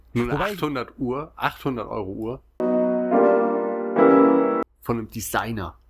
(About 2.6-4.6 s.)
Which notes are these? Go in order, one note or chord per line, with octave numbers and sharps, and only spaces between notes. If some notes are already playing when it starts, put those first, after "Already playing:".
Already playing: F#3 B3 D#4 F#4
G3 A#3 D4 F4
E3 G3 A#3 C#4 E4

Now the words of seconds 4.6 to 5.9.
von einem Designer.